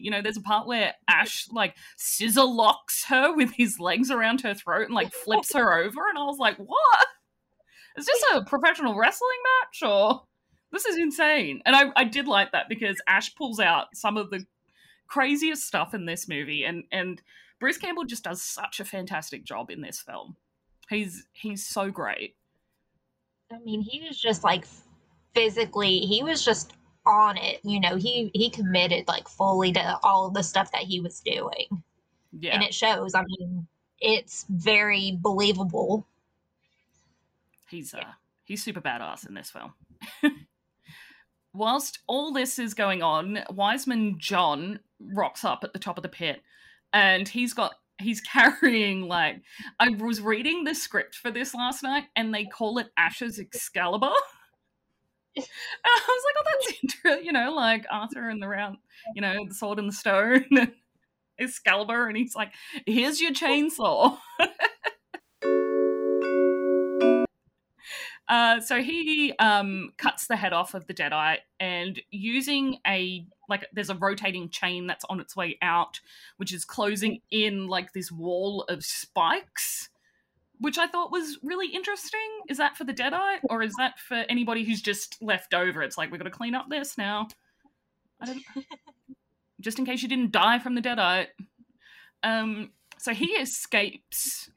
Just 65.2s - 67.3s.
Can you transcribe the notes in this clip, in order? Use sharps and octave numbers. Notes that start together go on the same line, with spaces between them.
C#4 F#4 A4 C#5
C#4 F#4 C#5
B3 D4 F#4 C#5 E5